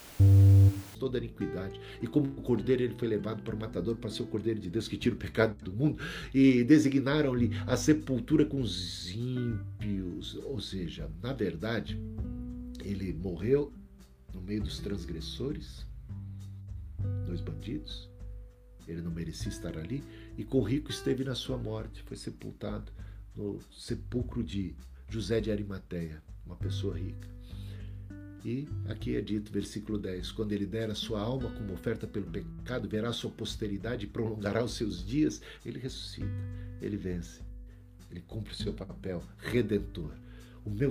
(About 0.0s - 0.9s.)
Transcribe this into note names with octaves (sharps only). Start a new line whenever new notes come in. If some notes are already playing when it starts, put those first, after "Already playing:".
G2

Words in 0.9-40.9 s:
toda a iniquidade. E como cordeiro, ele foi levado para o matador, para ser o cordeiro de Deus que tira o pecado do mundo. E designaram-lhe a sepultura com os ímpios. Ou seja, na verdade, ele morreu no meio dos transgressores, dois bandidos. Ele não merecia estar ali. E com o rico esteve na sua morte, foi sepultado no sepulcro de José de Arimateia uma pessoa rica. E aqui é dito, versículo 10: quando ele der a sua alma como oferta pelo pecado, verá sua posteridade e prolongará os seus dias, ele ressuscita, ele vence, ele cumpre o seu papel redentor. O meu